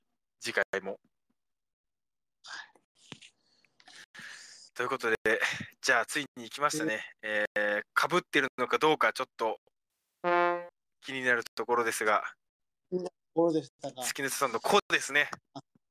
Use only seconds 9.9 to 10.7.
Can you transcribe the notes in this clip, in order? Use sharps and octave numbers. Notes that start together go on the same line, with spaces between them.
F3